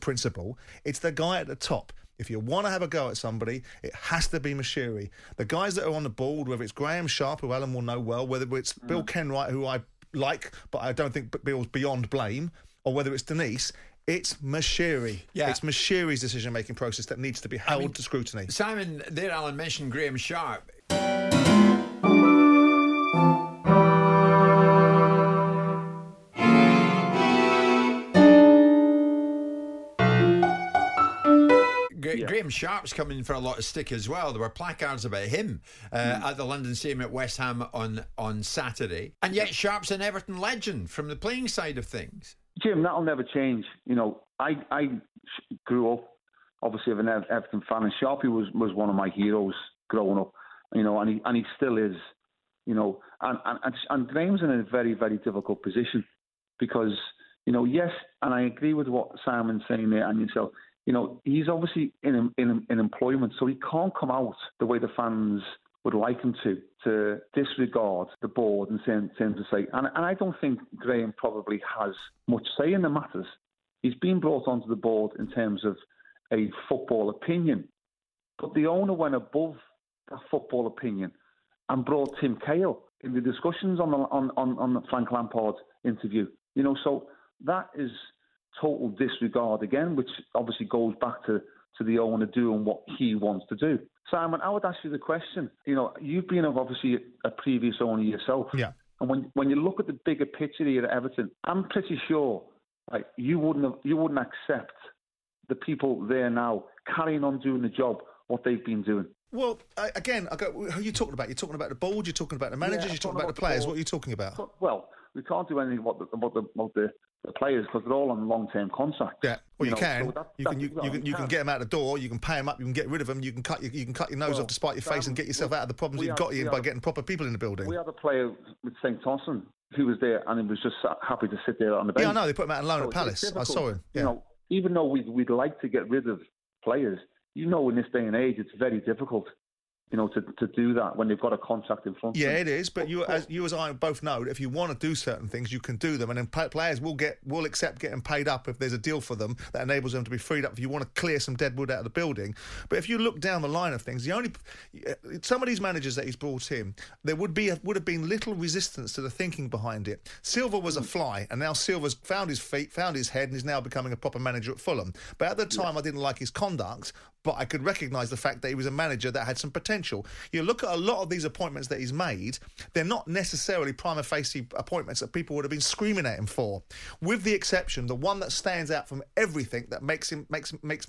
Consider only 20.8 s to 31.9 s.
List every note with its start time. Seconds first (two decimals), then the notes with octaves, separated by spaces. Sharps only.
20.90 F#3 G3 B3 G5
21.31 B2 D#3 C#4 D#4 E4
21.45 G3 G#3 A#3 B3 E4 F4
22.03 F#3 G#3 D4 E4 F#4 D6
22.23 B4 E6
23.13 E3 C4 F4 A5
23.64 E3 G3
26.37 C#3 E3 F#3 A#3 F4 A4
27.11 B3 E4 F#4 G4 A4 B4
28.14 D4 D#4 G#4 A4 D5 D#5
29.99 B1
30.20 F3
30.43 F#5
30.75 F#5
30.97 E6
31.24 D4
31.49 B4